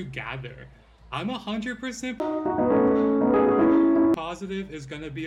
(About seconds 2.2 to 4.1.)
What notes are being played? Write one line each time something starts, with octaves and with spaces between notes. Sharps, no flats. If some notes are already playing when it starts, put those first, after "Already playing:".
Already playing: D#4 F#4
D#4 F#4
B3 D#4
A3 C#4
B3 D#4
G#4
F#4
C#4 E4
C#4 E4